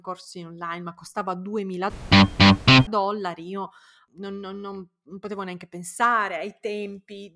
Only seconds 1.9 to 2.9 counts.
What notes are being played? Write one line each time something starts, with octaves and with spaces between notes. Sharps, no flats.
G2
G2
C3